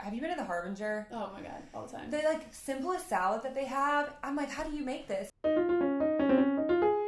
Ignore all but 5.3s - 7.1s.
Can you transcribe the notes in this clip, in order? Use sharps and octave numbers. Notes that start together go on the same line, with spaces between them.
D#4
F4
F4
C#4
D#4
C#4
C4
C#4
D#4
F4
G#4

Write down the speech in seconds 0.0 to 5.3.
Have you been to the Harbinger? Oh my god, all the time. The like simplest salad that they have. I'm like, how do you make this?